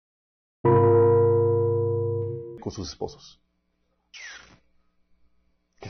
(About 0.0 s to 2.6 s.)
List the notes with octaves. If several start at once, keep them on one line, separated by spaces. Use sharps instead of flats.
G#2 C3 F4 A#4 B5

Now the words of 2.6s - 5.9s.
con sus esposos. Qué